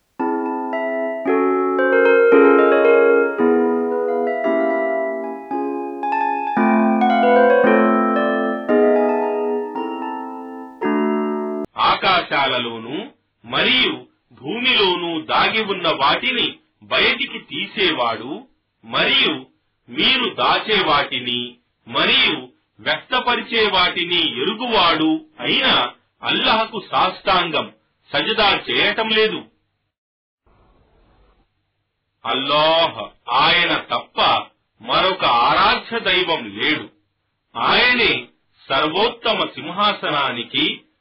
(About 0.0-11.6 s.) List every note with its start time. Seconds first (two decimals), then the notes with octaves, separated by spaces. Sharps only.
0.19 C4 E4 G#4 A5
0.46 A5
0.73 E5
1.25 C#4 F#4 A4
1.79 C5
1.93 A#4
2.06 A#4
2.32 C#4 F4 G#4 A4
2.45 A#4
2.59 D#5
2.72 C#5
2.85 A#4
3.38 B3 E4 G#4
3.91 B4
4.08 F5
4.27 E5
4.44 A#3 C#4 E4 G4 E5
4.60 F5
4.70 E5
5.24 G#5
5.51 C#4 F4 G#4 G#5
6.03 G#5
6.12 A5
6.21 G#5
6.47 G#5
6.57 A3 C4 F4 G5
7.01 F#5
7.10 F5
7.23 B4
7.36 C5
7.50 C#5
7.64 A3 C4 F4 A4
8.16 D5
8.69 B3 D#4 G#4 D#5
8.83 E5
8.96 G#5
9.09 A5
9.22 A#5
9.75 C4 E4 A4 A#5
10.02 A5
10.81 A3 D4 F#4 A4 A#5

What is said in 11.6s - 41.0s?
ఆకాశాలలోనూ మరియు భూమిలోనూ దాగి ఉన్న వాటిని బయటికి తీసేవాడు మరియు మీరు దాచే వాటిని మరియు వ్యక్తపరిచే వాటిని ఎరుగువాడు అయిన అల్లహకు సాష్టాంగం సజదా చేయటం లేదు. అల్లాహ్ ఆయన తప్ప మరొక ఆరాధ్య దైవం లేడు. ఆయనే సర్వోత్తమ సింహాసనానికి